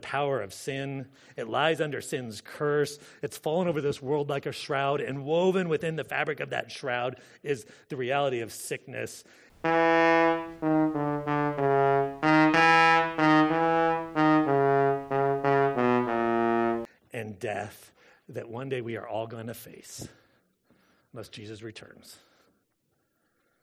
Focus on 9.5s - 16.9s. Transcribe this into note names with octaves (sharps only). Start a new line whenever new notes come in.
E3
D#3
D3
D3
C#3
D#3
E3
D#3
E3
D#3
C#3
C#3
C#3
B2
A#2